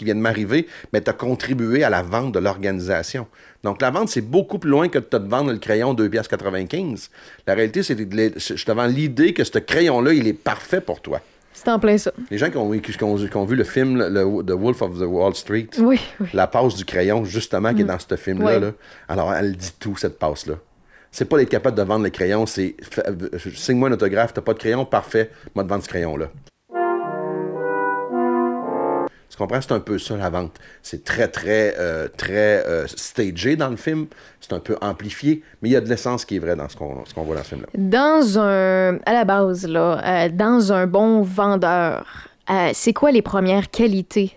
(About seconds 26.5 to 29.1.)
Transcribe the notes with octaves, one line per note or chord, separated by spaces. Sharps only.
G3 A#3 F4
D#3 F#3
G2 D#3 G3 B4
B3 F4
G#1 C#2 D#3 F3 C#4 A4